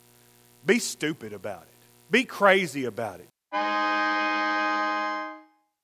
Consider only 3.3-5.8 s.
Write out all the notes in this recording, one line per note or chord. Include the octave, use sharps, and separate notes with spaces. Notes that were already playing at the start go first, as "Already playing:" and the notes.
D#4 G#5 C6